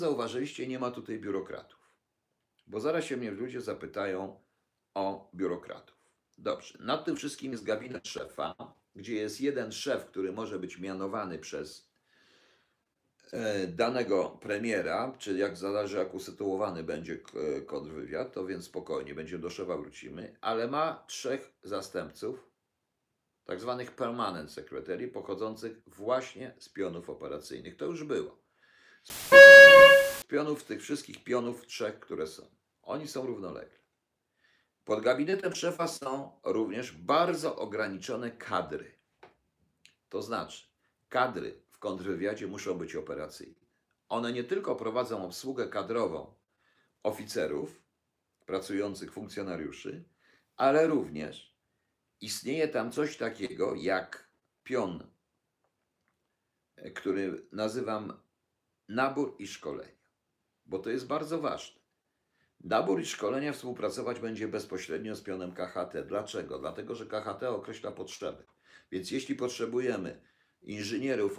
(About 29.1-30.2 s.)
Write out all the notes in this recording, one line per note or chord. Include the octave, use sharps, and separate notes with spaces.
C#5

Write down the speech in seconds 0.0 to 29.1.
zauważyliście, nie ma tutaj biurokratów. Bo zaraz się mnie ludzie zapytają o biurokratów. Dobrze. Nad tym wszystkim jest gabinet szefa, gdzie jest jeden szef, który może być mianowany przez danego premiera, czy jak zależy, jak usytuowany będzie e, kontrwywiad, to więc spokojnie, będzie do szefa wrócimy, ale ma trzech zastępców, tak zwanych permanent secretary, pochodzących właśnie z pionów operacyjnych. To już było. Z